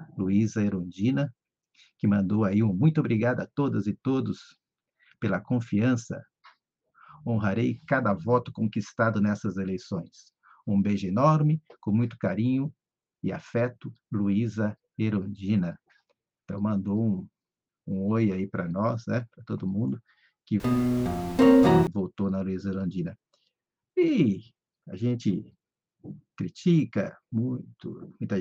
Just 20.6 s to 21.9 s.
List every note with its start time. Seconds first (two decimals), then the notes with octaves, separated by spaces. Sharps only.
20.64 B2
21.06 F2
21.39 C4 A#4 C#5
21.63 C2 F#2 E3 F#4 A#5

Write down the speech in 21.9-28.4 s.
votou na Luísa Erundina. E a gente critica muito, muita